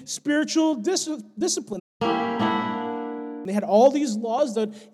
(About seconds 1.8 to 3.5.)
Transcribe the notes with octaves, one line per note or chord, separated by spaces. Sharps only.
A#3 C#4 E4 G4
A#3 D4 E4 F#5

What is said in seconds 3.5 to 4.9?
They had all these laws that